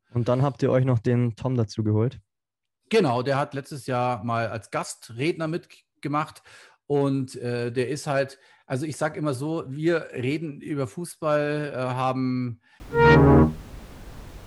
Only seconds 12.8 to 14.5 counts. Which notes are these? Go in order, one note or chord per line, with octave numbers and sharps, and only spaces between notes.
D#2 C#3 A#4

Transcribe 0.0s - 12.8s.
Und dann habt ihr euch noch den Tom dazu geholt. Genau, der hat letztes Jahr mal als Gastredner mitgemacht und äh, der ist halt, also ich sage immer so, wir reden über Fußball, äh, haben,